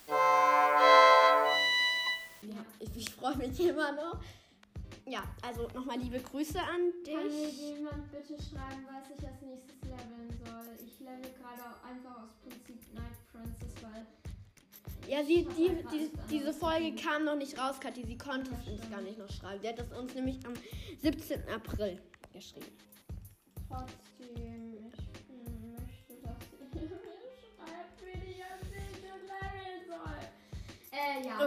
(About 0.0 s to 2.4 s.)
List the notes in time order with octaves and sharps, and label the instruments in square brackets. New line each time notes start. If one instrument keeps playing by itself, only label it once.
[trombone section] D3 [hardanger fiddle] C5
[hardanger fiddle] C5 E5
B5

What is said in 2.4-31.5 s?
ja, ich, ich freue mich immer noch. Ja, also nochmal liebe Grüße an Kann mir dich. jemand bitte schreiben, was ich als nächstes leveln soll? Ich level gerade einfach aus Prinzip Night Princess, weil. Ja, sie, die, die, diese Folge kam noch nicht raus, Kathi. Sie konnte es uns gar nicht noch schreiben. Sie hat es uns nämlich am 17. April geschrieben. Trotzdem, ich möchte, dass ihr mir schreibt, wie ich als nächstes leveln soll. Äh, ja.